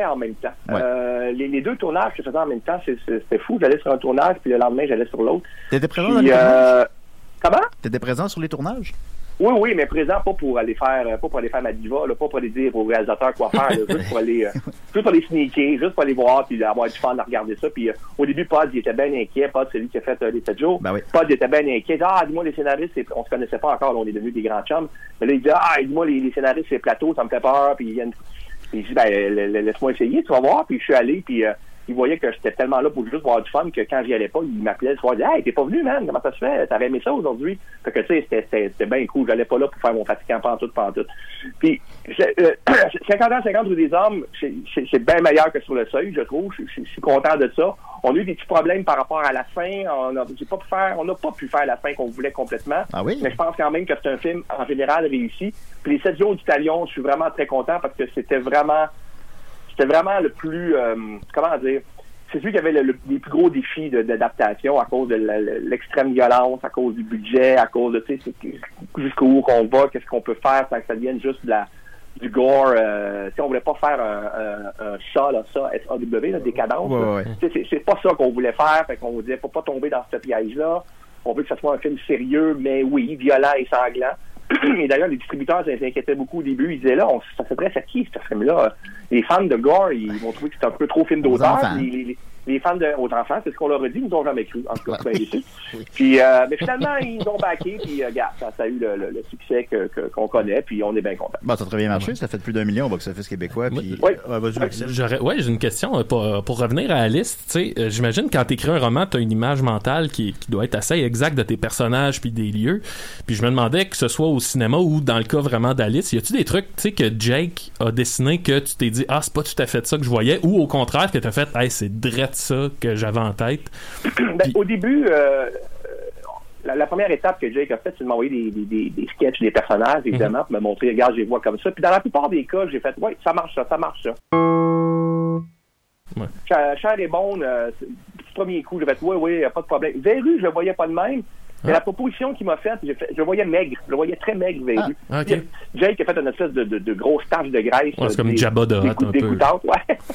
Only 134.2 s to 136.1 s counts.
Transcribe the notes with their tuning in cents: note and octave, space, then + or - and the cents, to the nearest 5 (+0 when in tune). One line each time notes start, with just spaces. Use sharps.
E3 +5 C#6 -45